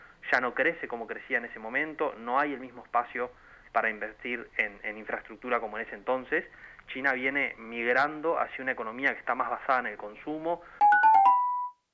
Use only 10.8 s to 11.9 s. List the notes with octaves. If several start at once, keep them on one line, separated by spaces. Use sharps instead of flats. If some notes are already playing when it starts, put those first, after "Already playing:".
G#5
F#6
A5
G5
B5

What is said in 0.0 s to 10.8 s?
ya no crece como crecía en ese momento, no hay el mismo espacio para invertir en, en infraestructura como en ese entonces. China viene migrando hacia una economía que está más basada en el consumo,